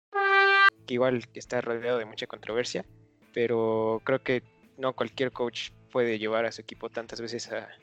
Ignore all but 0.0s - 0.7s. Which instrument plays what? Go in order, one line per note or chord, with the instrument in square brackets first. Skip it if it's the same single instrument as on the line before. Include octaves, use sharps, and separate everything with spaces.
[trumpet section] G4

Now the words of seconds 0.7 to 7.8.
que igual está rodeado de mucha controversia, pero creo que no cualquier coach puede llevar a su equipo tantas veces a,